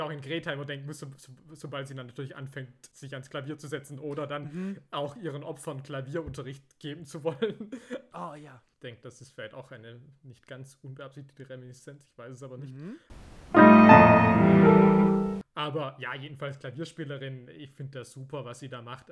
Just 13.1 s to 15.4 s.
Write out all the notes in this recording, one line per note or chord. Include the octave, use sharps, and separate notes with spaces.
A2 G3 A3 D#4 F4 D#5
F2 A#2 A5
E3 G3
A4 A#4